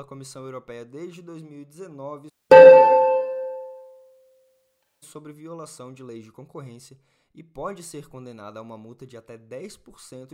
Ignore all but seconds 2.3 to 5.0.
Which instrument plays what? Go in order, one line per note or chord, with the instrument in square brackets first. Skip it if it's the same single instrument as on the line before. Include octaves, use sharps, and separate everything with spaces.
[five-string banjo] C5 [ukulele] A5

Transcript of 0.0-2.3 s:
Comissão Europeia desde 2019